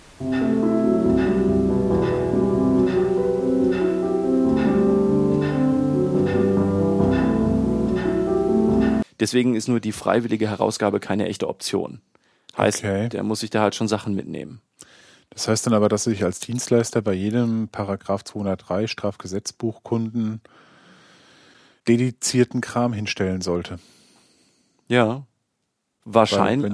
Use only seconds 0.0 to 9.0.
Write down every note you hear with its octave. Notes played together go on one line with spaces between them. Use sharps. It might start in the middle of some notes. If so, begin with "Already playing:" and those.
C3
A3
E4
F#3
C2
G3
C2
B2
E2
E3
G3
C3
F#3
G4
B4
C4
F#3
E4
G4
C4
D2
G3
D4
D3
D3
C4
D3
F#3
G2
G3
G2
E3
C2
A3
C2
B2
F#3
E4
G4
A3
C2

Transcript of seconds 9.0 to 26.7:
deswegen ist nur die freiwillige Herausgabe keine echte Option. Heißt, Okay. der muss sich da halt schon Sachen mitnehmen. Das heißt dann aber, dass ich als Dienstleister bei jedem Paragraph 203 Strafgesetzbuchkunden dedizierten Kram hinstellen sollte. Ja. Wenn Wahrscheinlich.